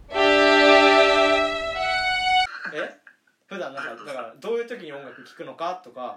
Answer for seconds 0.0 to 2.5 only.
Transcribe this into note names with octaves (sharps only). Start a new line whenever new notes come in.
D4 G4 E5
F#5